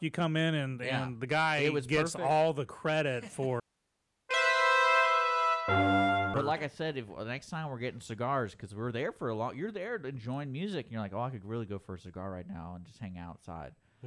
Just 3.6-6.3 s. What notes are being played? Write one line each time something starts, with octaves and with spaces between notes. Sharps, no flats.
B4 C5 E5
G2 F5